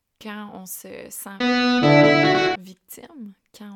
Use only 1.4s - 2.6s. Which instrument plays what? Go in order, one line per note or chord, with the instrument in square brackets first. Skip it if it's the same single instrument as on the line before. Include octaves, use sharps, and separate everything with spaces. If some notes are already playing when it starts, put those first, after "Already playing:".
Already playing: [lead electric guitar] B3
[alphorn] D3 [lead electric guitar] E4
[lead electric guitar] E4
F#4
F#4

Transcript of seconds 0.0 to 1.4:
quand on se sent